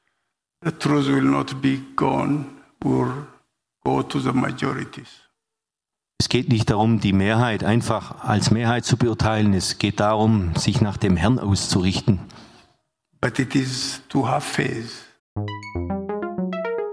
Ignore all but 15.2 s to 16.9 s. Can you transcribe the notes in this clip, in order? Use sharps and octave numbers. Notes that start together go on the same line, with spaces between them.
G#2
B5
C#7
F2
G3
G#3
F4
F#3
E5
A#4
G#4